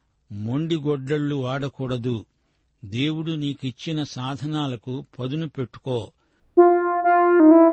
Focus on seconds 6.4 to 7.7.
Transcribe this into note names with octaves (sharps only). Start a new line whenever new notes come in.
F4
F4
D#4
E4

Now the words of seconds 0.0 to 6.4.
మొండి గొడ్డళ్ళు వాడకూడదు. దేవుడు నీకిచ్చిన సాధనాలకు పదును పెట్టుకో.